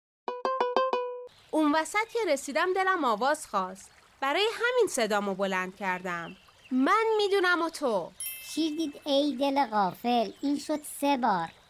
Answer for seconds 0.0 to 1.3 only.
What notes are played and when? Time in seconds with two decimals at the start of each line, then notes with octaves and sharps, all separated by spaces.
0.28 B4
0.45 C5
0.60 B4
0.76 C5
0.93 B4